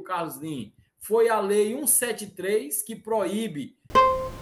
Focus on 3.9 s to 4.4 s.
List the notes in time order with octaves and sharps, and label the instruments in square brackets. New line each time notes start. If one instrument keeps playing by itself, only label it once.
[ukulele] C5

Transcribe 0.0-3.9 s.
Carlos Lim. Foi a Lei 173, que proíbe